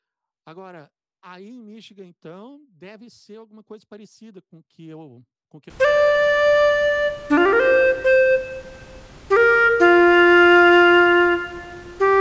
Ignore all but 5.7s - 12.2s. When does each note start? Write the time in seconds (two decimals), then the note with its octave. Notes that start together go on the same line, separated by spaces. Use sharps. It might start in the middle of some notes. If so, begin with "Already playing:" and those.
5.80 C5
5.84 D5
7.30 D4
7.37 F4
7.45 G4
7.53 A#4
7.60 C5
8.04 C5
9.30 G4
9.36 A#4
9.80 F4
12.00 G4